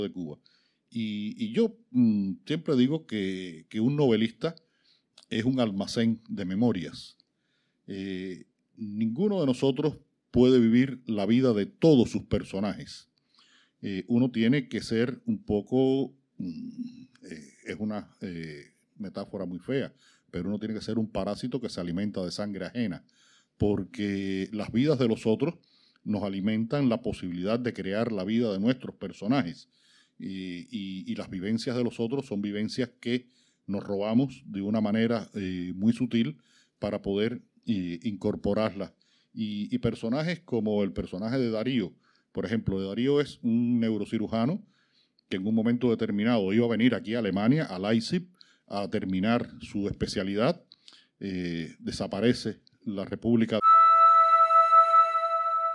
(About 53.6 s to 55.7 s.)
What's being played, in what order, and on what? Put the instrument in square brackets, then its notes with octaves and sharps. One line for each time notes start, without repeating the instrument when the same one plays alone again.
[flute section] E5 E6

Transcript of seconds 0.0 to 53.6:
de Cuba. Y, yo mm, siempre digo que, un novelista es un almacén de memorias. Eh, ninguno de nosotros puede vivir la vida de todos sus personajes. Eh, uno tiene que ser un poco, mm, eh, es una eh, metáfora muy fea, pero uno tiene que ser un parásito que se alimenta de sangre ajena, porque las vidas de los otros nos alimentan la posibilidad de crear la vida de nuestros personajes. Y, las vivencias de los otros son vivencias que nos robamos de una manera muy sutil para poder incorporarlas. y, personajes como el personaje de Darío, por ejemplo, Darío es un neurocirujano que en un momento determinado iba a venir aquí a Alemania, a Leipzig, a terminar su especialidad. Eh, desaparece la República